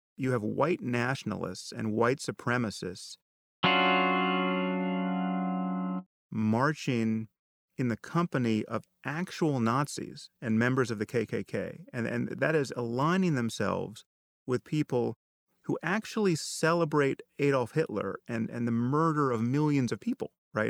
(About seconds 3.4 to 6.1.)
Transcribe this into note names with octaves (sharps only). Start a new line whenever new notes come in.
F#3 C#4 D4 F4 F#4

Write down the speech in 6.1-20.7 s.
marching in the company of actual Nazis and members of the KKK. And, and that is aligning themselves with people who actually celebrate Adolf Hitler and, and the murder of millions of people, right?